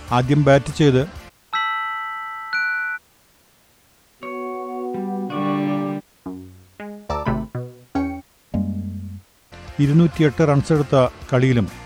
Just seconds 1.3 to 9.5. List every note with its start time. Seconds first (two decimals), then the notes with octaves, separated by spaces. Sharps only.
1.53 A5 E6 G6 B6 F#7
2.53 F#6 D7
4.23 B3 F#4 C#5
4.94 G3
5.30 A#2 D3 G3 F#4 D5 C#6
5.68 G4
6.26 F#2
6.80 G#3
7.09 D2 D5 A5 A#5 D6 E6
7.26 G#1 C3 A3 B5
7.55 B2
7.95 E2 C#4 G5 C#7
8.54 F#2 G3 G#3 A#3